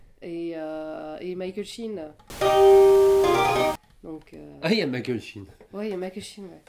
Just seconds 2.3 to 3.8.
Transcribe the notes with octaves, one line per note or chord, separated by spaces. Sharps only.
D#4 G4
F4 G#4
G4 A#4
F4 G#4
D#4 G4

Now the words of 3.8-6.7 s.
donc euh, Ah, il y a Michael Sheen. ouais il y a Michael Sheen